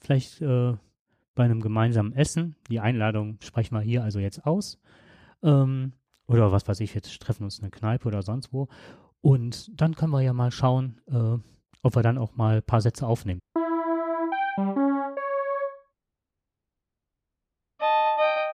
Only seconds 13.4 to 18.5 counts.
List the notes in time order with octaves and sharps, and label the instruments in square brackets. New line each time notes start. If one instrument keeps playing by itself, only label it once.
[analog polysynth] E4
G5
G3
C#4
C#5
[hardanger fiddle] D#5 A5
D#5 G5